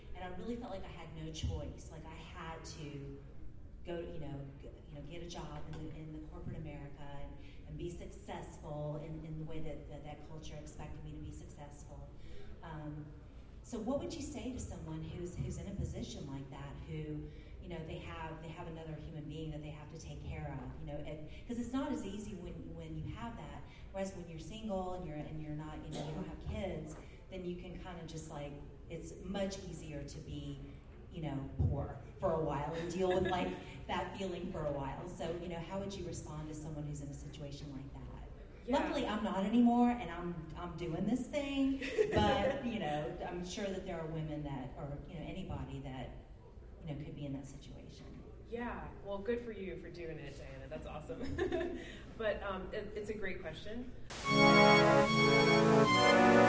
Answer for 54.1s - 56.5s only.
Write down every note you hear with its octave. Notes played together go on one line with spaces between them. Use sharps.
C#3 E3 G#3 C#4 C#6
C#3 E3 A3 C#6
A#2 F#3 B3 D4 C6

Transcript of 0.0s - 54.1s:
and I really felt like I had no choice. Like I had to go, you know, you know, get a job in the, in the corporate America and, and be successful in, in the way that, that that culture expected me to be successful. Um, so, what would you say to someone who's who's in a position like that, who, you know, they have they have another human being that they have to take care of, you know, because it's not as easy when when you have that. Whereas when you're single and you're and you're not, you know, you don't have kids, then you can kind of just like it's much easier to be you know, poor for a while and deal with like that feeling for a while. So, you know, how would you respond to someone who's in a situation like that? Yeah. Luckily, I'm not anymore, and I'm I'm doing this thing. But you know, I'm sure that there are women that, or you know, anybody that you know could be in that situation. Yeah, well, good for you for doing it, Diana. That's awesome. but um, it, it's a great question.